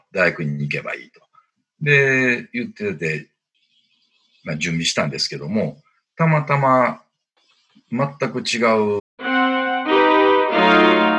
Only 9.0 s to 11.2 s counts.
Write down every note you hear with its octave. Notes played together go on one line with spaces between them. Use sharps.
C4 F#5
D#4 G4 B4
F#3 A3 D#4 F4 F5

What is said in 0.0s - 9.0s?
大学に行けばいいと。で、言ってて、まあ、準備したんですけども、たまたま全く違